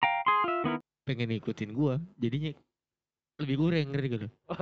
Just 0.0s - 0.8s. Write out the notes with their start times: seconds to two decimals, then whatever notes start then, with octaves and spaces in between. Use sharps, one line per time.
0.03 F5 G5 A#5
0.26 G#4 C6
0.44 F4 E5
0.64 D#3 B3 E4 A#4